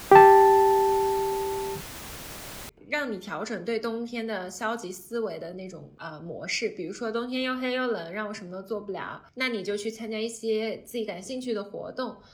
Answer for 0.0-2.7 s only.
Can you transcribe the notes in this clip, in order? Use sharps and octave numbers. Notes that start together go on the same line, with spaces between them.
G4 A5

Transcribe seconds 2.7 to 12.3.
让你调整对冬天的消极思维的那种呃模式，比如说冬天又黑又冷，让我什么都做不了，那你就去参加一些自己感兴趣的活动，